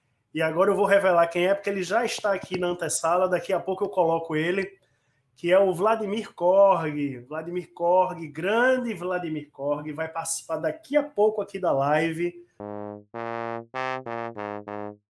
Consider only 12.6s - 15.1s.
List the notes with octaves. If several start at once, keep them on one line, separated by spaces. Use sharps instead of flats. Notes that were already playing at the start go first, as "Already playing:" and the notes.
Already playing: G#2
A#2
C3
A#2
G#2
G#2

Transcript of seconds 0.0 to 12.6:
e agora eu vou revelar quem é, porque ele já está aqui na antessala, daqui a pouco eu coloco ele, que é o Vladimir Korg. Vladimir Korg, grande Vladimir Korg, vai participar daqui a pouco aqui da live,